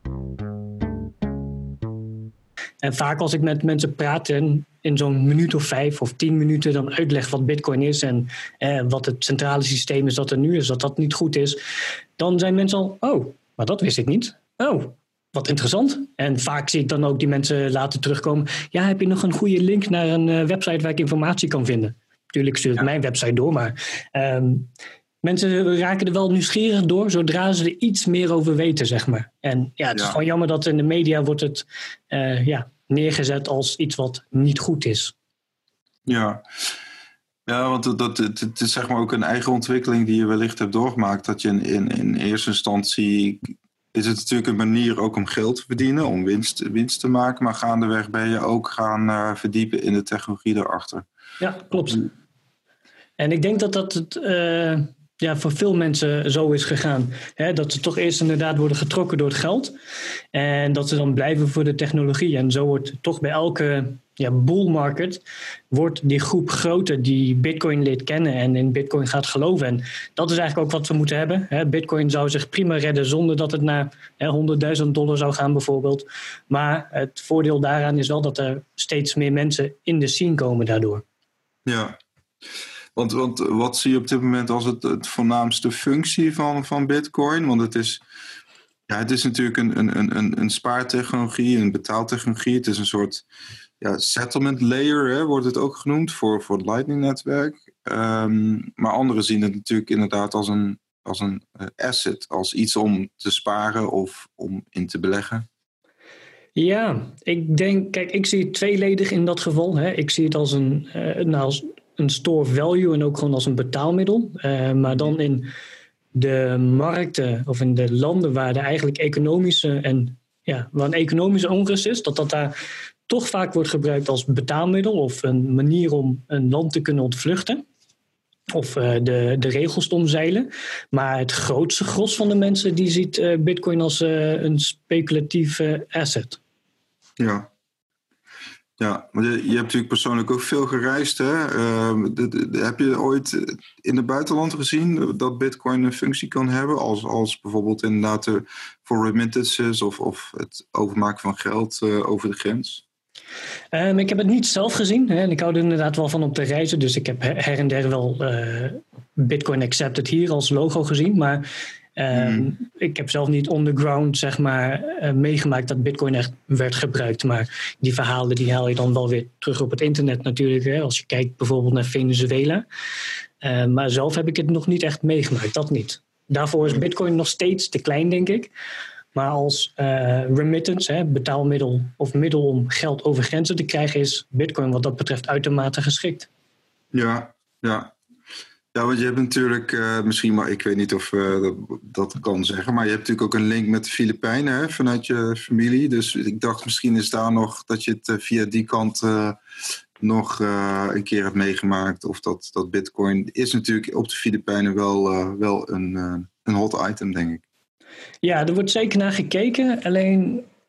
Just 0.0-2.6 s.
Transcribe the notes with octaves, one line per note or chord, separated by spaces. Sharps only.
C2
G#2
C#2 G2 A3
C#2 C#3 G#3
A2